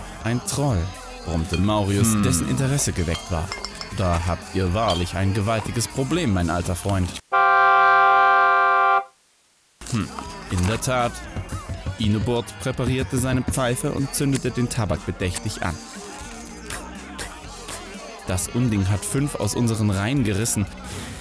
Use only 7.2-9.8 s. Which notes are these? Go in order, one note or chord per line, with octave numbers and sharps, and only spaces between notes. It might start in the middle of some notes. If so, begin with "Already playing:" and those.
G4 C5 F5 G5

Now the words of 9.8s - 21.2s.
Hm. In der Tat. Inobort präparierte seine Pfeife und zündete den Tabak bedächtig an. Das Unding hat fünf aus unseren Reihen gerissen